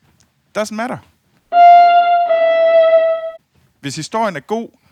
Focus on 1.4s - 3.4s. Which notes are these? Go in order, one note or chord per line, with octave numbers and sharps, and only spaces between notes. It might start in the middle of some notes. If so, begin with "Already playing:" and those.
F5
E5